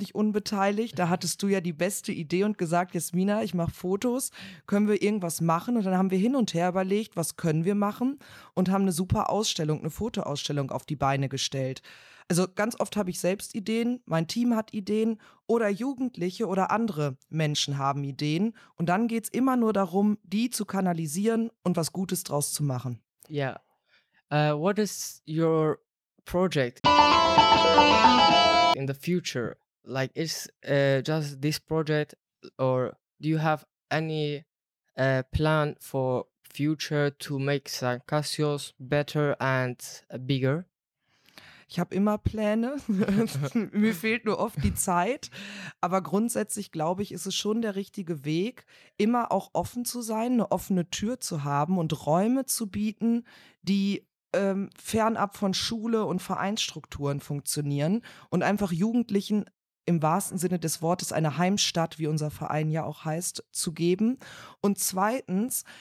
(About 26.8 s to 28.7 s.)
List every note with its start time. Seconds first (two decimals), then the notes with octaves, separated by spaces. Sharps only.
26.85 D4 B5
26.98 A5
27.11 E4 C6
27.25 B5
27.38 E4 A5
27.52 E4 A5
27.65 B4
27.74 D4 A5
27.91 A3 B5
28.04 B3 A5
28.17 E4 G#5
28.30 E4 F5
28.44 E5
28.52 F5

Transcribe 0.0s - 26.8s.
nicht unbeteiligt, da hattest du ja die beste Idee und gesagt, Jasmina, ich mache Fotos, können wir irgendwas machen? Und dann haben wir hin und her überlegt, was können wir machen und haben eine super Ausstellung, eine Fotoausstellung auf die Beine gestellt. Also ganz oft habe ich selbst Ideen, mein Team hat Ideen oder Jugendliche oder andere Menschen haben Ideen und dann geht's immer nur darum, die zu kanalisieren und was Gutes draus zu machen. Yeah. Uh, what is your project